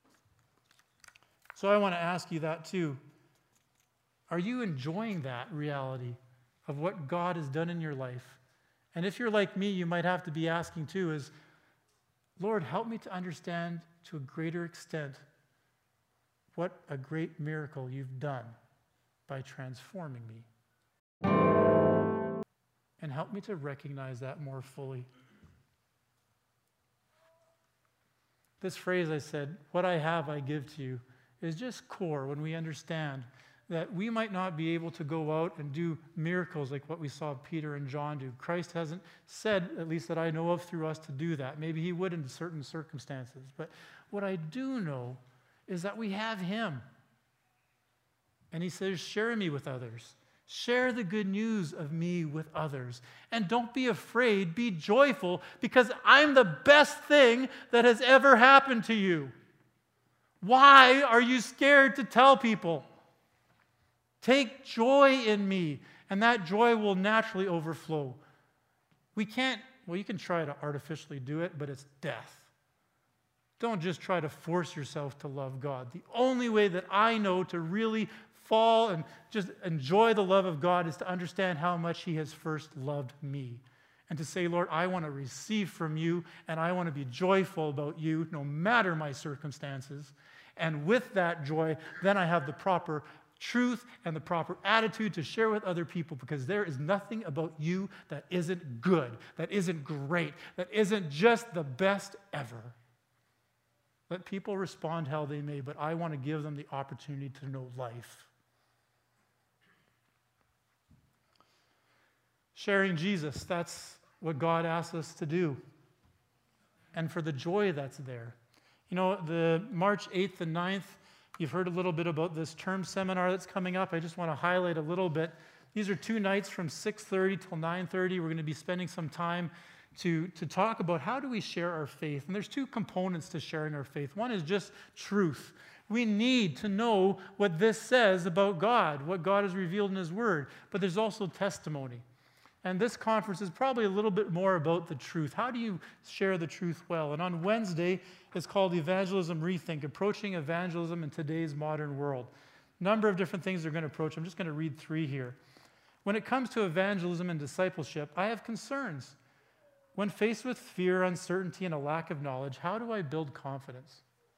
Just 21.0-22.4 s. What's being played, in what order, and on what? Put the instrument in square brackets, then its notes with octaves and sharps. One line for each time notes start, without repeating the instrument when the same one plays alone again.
[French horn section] F2 G#2 E3 [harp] G3 C4 [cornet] A3